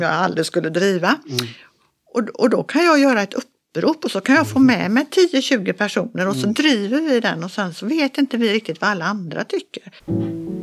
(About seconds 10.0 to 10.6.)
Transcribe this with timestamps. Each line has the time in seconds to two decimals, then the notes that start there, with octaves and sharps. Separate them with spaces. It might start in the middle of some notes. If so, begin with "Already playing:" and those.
10.08 A2 E3 F#3 C#4
10.47 F#3 A3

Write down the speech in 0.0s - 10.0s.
jag aldrig skulle driva. Mm. Och, och då kan jag göra ett upprop och så kan jag få med mig 10-20 personer och så mm. driver vi den och sen så vet inte vi riktigt vad alla andra tycker.